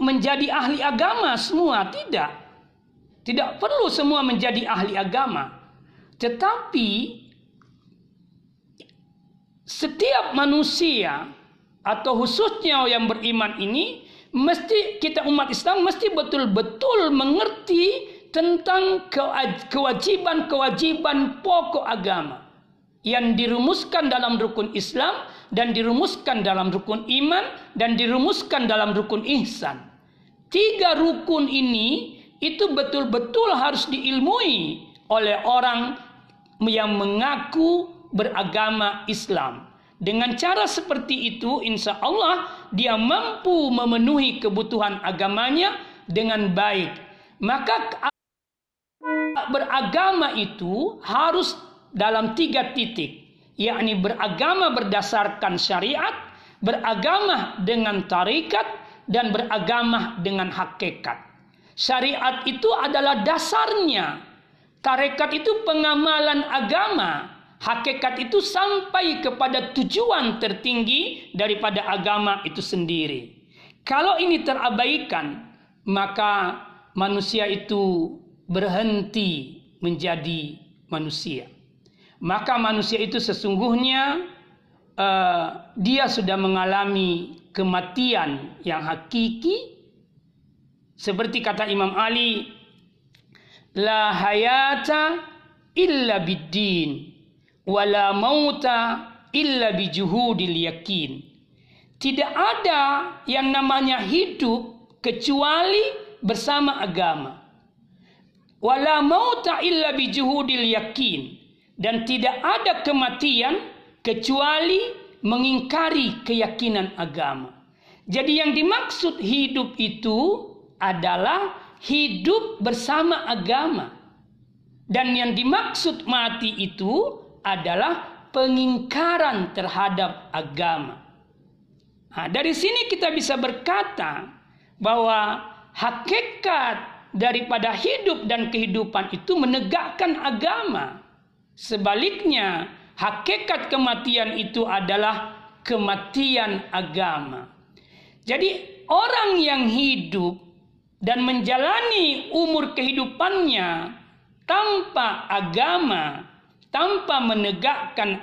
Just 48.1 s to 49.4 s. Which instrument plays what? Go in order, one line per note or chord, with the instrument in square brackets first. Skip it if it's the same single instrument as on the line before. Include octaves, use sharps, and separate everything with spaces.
[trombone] D#4 [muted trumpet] B4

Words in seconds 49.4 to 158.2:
beragama itu harus dalam tiga titik, yakni beragama berdasarkan syariat, beragama dengan tarikat, dan beragama dengan hakikat. Syariat itu adalah dasarnya. Tarekat itu pengamalan agama. Hakikat itu sampai kepada tujuan tertinggi daripada agama itu sendiri. Kalau ini terabaikan, maka manusia itu berhenti menjadi manusia. Maka manusia itu sesungguhnya uh, dia sudah mengalami kematian yang hakiki. Seperti kata Imam Ali, la hayata illa biddin wala mauta illa bijuhudil yakin. Tidak ada yang namanya hidup kecuali bersama agama. Wala mauta illa bijuhudil yakin. Dan tidak ada kematian kecuali mengingkari keyakinan agama. Jadi yang dimaksud hidup itu adalah hidup bersama agama. Dan yang dimaksud mati itu adalah pengingkaran terhadap agama. Nah, dari sini kita bisa berkata bahwa hakikat daripada hidup dan kehidupan itu menegakkan agama. Sebaliknya, hakikat kematian itu adalah kematian agama. Jadi, orang yang hidup dan menjalani umur kehidupannya tanpa agama tanpa menegakkan